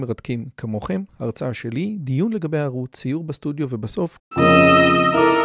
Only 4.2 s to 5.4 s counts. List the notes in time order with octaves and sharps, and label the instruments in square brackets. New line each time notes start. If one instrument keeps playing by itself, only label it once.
[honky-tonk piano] F2 C#3 A#3 [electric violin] D#5 E6
[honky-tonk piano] E4 D6 [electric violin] A4 A#4